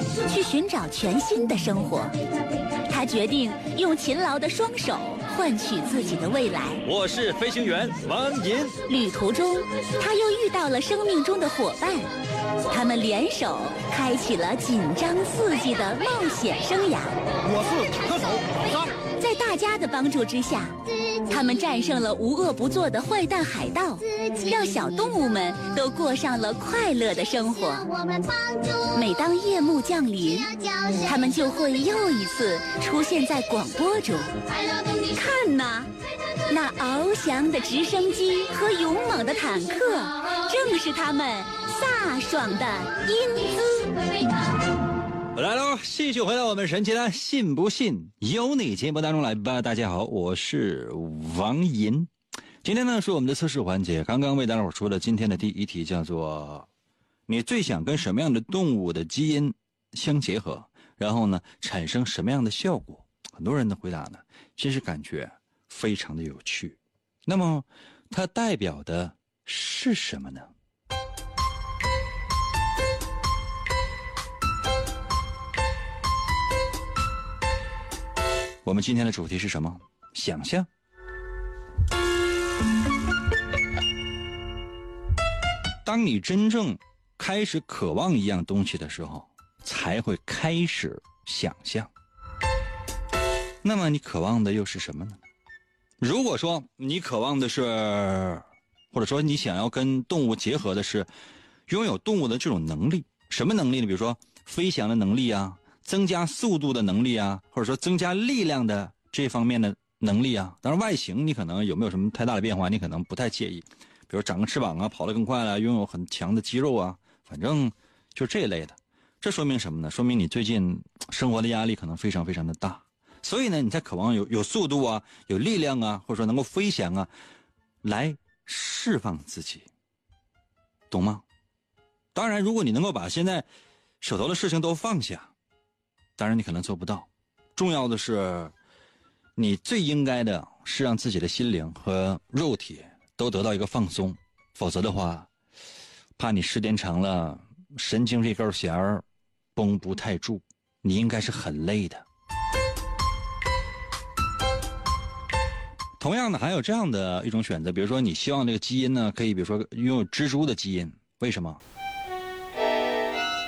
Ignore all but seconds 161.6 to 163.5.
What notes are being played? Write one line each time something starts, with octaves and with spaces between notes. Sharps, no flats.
G5
F#4
B3 D#4 G4 A4 D#5 E5
F5 E6 F#6